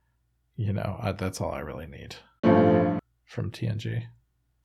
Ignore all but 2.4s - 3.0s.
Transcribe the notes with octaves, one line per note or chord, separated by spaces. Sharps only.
A1 G2 F3 A3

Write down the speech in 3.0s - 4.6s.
from TNG.